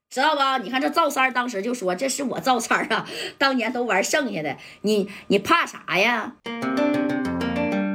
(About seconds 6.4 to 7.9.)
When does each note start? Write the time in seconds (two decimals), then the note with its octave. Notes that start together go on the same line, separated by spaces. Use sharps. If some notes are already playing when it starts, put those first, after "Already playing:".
6.46 A#3
6.62 C3
6.77 D4
6.94 C3
7.09 C3
7.25 F2
7.41 A#3
7.56 D4
7.72 G3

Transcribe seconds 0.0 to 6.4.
知道吧？你看这赵三当时就说：“这是我赵三啊，当年都玩剩下的，你你怕啥呀？